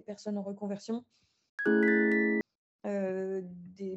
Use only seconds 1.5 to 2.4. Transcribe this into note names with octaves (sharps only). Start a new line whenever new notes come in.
G#6
A3 C#4 E4 G#4 F#6
B6
A6
B6